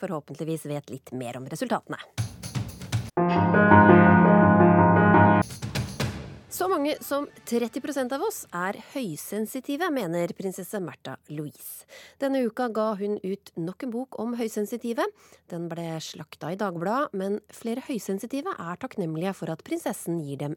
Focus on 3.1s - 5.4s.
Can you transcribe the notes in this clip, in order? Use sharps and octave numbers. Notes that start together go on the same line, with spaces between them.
F3
G#2
G#3
G#2
F3
G#2
G#3
G#2
F3
G#2
G#3
G#2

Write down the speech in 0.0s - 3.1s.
forhåpentligvis vet litt mer om resultatene.